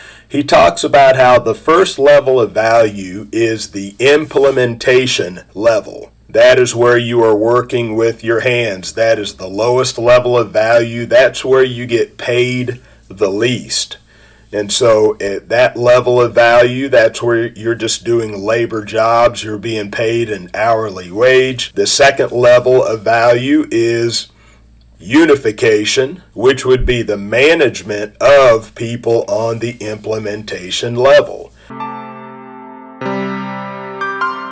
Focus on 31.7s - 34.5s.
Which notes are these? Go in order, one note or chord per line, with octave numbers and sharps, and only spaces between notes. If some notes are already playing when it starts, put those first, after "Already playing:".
Already playing: C3 A3 D6
A5 D6
C3 G3
D6 G6
C6 F6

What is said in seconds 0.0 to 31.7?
he talks about how the first level of value is the implementation level. That is where you are working with your hands. That is the lowest level of value. That's where you get paid the least. And so at that level of value, that's where you're just doing labor jobs. You're being paid an hourly wage. The second level of value is unification, which would be the management of people on the implementation level.